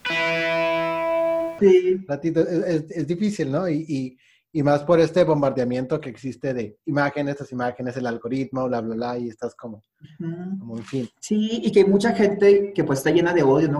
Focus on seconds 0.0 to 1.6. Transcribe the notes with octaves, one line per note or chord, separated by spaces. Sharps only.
E4 B4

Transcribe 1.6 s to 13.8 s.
Sí. Ratito. Es, es, difícil, ¿no? Y, y, y, más por este bombardeamiento que existe de imágenes, estas imágenes, el algoritmo, bla, bla, bla, y estás como, como en fin. Sí, y que hay mucha gente que pues está llena de odio, ¿no?